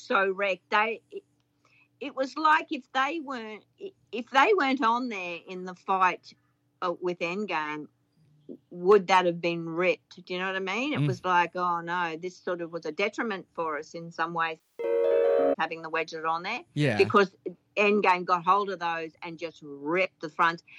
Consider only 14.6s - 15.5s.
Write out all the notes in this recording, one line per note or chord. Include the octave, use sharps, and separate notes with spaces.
A#4
F4 C#5
A#4 D#5
G#4
C#5 F5
C#4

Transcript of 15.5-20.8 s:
having the wedget on there yeah, because Endgame got hold of those and just ripped the front,